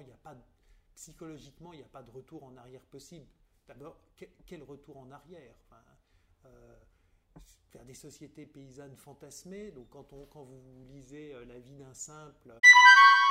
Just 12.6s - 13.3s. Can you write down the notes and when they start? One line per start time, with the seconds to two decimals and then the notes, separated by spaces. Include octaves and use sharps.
12.64 B6
12.74 B5
12.85 G6
12.96 C#6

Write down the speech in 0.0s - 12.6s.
il n'y a pas, psychologiquement, il n'y a pas de retour en arrière possible. D'abord, que- quel retour en arrière? Euh, Faire des sociétés paysannes fantasmées. Donc, quand, on, quand vous lisez euh, La vie d'un simple,